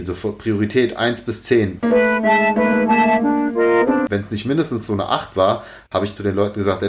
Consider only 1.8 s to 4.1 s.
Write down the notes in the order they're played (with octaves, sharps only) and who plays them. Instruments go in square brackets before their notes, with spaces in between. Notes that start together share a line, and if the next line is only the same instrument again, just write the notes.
[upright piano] A#3
[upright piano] A3 [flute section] B4
[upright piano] G#3 [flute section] E5 A5
[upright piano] A3 [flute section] B4
[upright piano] A#3
A3
[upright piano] A#3 [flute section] E5 A5
[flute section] D4
F4 A#4 D#5
[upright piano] B3
[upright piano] C4 [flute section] D4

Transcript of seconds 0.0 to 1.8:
So Priorität 1 bis 10.